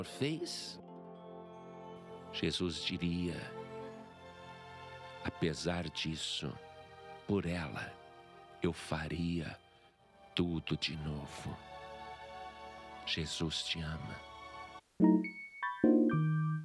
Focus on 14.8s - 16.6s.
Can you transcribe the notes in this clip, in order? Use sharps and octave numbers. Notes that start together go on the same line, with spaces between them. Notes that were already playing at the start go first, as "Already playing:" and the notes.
F#3 A3 D#4 E4 A#5
C#7
B5 C#6 G6 A6
A#3 D4 D#4 F4 F#4 C5
D#3 D6 G6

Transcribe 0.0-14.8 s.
fez? Jesus diria: apesar disso, por ela eu faria tudo de novo. Jesus te ama.